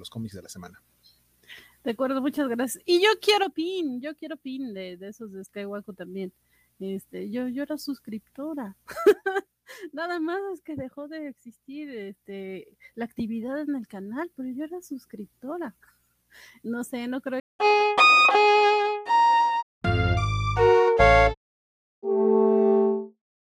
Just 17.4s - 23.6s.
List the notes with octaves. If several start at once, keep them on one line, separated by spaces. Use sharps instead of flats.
G#4
D#6
G#4
A#5
G#1 F2 G#2 F5
D6
F#4 A#4
A1 D3 C#4 A4 C#5 F5
A3 G4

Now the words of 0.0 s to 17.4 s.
los cómics de la semana. De acuerdo, muchas gracias. Y yo quiero pin, yo quiero pin de, esos de Skywalker también. Este, yo, yo era suscriptora. Nada más es que dejó de existir este, la actividad en el canal, pero yo era suscriptora. No sé, no creo